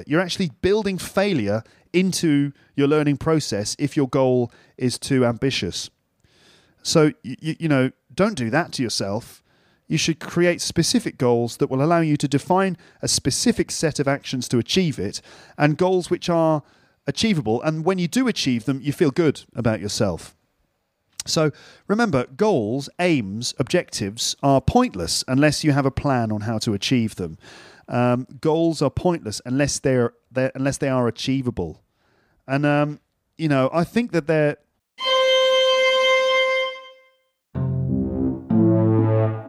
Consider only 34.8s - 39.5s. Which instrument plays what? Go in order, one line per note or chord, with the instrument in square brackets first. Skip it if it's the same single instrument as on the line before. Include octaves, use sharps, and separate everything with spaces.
[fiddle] C5 C6
[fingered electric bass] F2 C3 F#3
[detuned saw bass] C2
[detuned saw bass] A2 [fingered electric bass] F3
[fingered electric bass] C#4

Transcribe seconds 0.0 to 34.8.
You're actually building failure into your learning process if your goal is too ambitious. So, you, you know, don't do that to yourself. You should create specific goals that will allow you to define a specific set of actions to achieve it and goals which are achievable. And when you do achieve them, you feel good about yourself. So remember, goals, aims, objectives are pointless unless you have a plan on how to achieve them. Um, goals are pointless unless they're, they're, unless they are achievable. And um, you know, I think that there